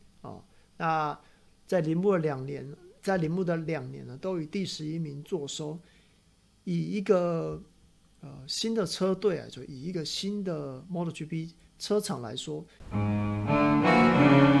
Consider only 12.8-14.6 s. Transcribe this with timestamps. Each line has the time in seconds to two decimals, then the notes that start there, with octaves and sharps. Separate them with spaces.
12.90 G#2
13.47 D3 A3
13.82 E3 F3 A#3 F#4
14.12 C#3 D4